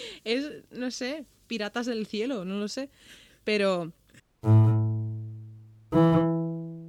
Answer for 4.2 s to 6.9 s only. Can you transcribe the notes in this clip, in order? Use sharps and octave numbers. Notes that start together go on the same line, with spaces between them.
A2
E3